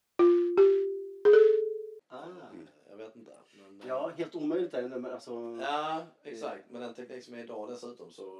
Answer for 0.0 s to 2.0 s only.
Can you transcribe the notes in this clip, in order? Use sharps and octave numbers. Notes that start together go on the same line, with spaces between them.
F4
G4
G#4
A4